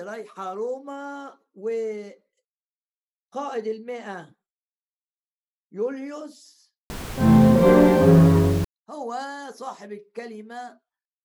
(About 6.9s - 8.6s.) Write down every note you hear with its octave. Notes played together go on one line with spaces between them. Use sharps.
E2 C3 E3 A3 C4
F#3 A#3 D4 G4 C5
F#2 C#3 E3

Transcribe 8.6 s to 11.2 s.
هو صاحب الكلمة